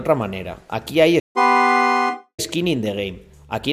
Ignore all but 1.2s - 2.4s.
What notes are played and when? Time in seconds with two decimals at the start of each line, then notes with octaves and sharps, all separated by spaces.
1.36 B3 G4 B4 C6